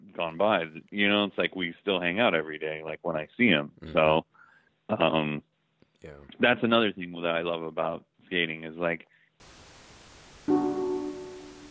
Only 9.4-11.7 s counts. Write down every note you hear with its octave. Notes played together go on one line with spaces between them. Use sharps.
D4 F#4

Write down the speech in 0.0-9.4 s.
gone by. You know, it's like we still hang out every day, like when I see him. Mm-hmm. So, um, yeah, that's another thing that I love about skating is like,